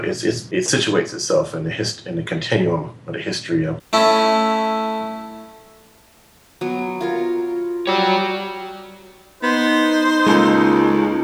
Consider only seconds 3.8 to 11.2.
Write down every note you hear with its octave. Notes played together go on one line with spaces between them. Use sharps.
A3 C#4 E4
F#3 B3
F4 A#4 C#5
G3 F#4 C#5
B3 D#4 C5
C#2 G#3 A#3 A4